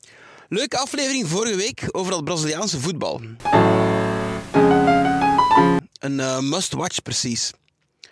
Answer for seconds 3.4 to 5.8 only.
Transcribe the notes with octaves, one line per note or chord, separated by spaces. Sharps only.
G#5
A1 A2 F#3 A5
F2 C#3 G#3 G#5
F#5
F5
F#5
G#5
B5
A5
C#3 F3 B5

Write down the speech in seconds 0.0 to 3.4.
Leuke aflevering vorige week over dat Braziliaanse voetbal.